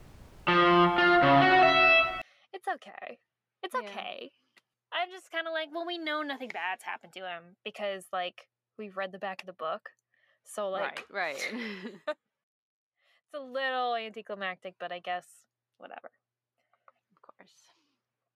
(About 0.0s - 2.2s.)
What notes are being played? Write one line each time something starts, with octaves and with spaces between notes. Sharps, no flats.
F3
F4
C#3
F#4
E5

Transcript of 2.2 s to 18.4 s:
It's okay. It's Yeah. okay. I'm just kind of like, well, we know nothing bad's happened to him because, like, we've read the back of the book. So, like, right, right. it's a little anticlimactic, but I guess whatever. of course.